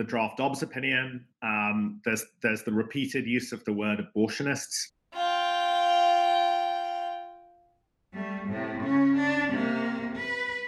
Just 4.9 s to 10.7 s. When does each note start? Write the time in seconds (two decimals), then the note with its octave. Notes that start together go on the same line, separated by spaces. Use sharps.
5.13 F4 G5
8.14 G3 A3
8.48 A2 C3
8.82 C#3 C#4
9.17 D4
9.50 C3 A#3
10.16 B4